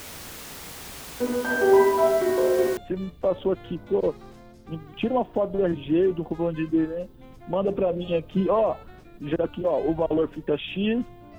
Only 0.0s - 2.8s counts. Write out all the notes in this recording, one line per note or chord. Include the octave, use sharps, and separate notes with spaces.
B3
G6
G4
B5
E5
F#4
C5
F#4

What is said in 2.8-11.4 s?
Você me passou aqui, pô, tira uma foto do RG, do comprovante de né? manda para mim aqui, ó, já aqui, ó, o valor fica X,